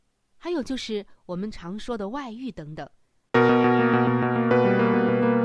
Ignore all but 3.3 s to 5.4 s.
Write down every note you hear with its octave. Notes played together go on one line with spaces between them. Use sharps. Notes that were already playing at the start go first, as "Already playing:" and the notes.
B2 A#4
B2
B2
A#3
B2
B2
B2
A#3
B2 B4
G3
A#3
B2
B2
A#3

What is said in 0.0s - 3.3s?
还有就是我们常说的外遇等等，